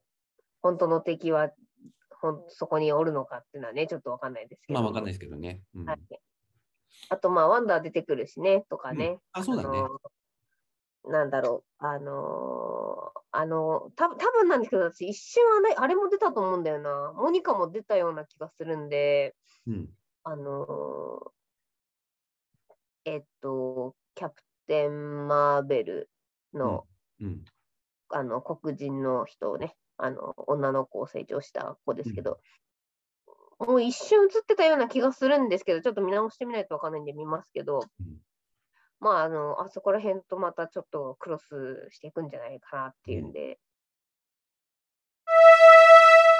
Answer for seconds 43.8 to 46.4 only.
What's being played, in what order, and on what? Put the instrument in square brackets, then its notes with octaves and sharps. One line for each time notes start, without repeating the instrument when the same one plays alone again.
[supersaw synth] E5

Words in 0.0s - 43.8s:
本当の敵は、ほんそこにおるのかっていうのはね、ちょっとわかんないですけど。まあわかんないですけどね。うんはい。あと、まあ、ワンダー出てくるしね、とかね。うんあそうだねのなんだろう、あのーあの、た多分なんですけど、私一瞬あれ、あれも出たと思うんだよな。モニカも出たような気がするんで、うんあのーえっと、キャプテン・マーベルの、うん。あの、黒人の人をね、あの、女の子を成長した子ですけど、もう一瞬映ってたような気がするんですけど、ちょっと見直してみないとわかんないんで見ますけど、うん。まあ、あの、あそこら辺とまたちょっとクロスしていくんじゃないかなっていうんで、